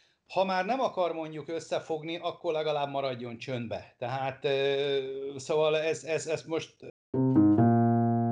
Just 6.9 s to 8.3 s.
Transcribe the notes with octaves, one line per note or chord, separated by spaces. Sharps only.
C3
G#2
A#2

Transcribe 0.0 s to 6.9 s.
ha már nem akar mondjuk összefogni, akkor legalább maradjon csöndbe. Tehát, szóval ez, ez, ez most,